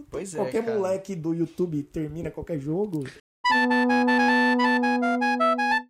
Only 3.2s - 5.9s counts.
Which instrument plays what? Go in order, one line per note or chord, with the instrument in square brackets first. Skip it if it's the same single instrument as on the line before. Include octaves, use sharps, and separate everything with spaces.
[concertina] B5
[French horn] B3 [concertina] A5
[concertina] A5
G#5
A5
G#5
A5
B5
A5
G#5
F5
G#5
E5
G#5
A5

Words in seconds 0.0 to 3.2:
Pois é, Qualquer cara. moleque do YouTube termina qualquer jogo.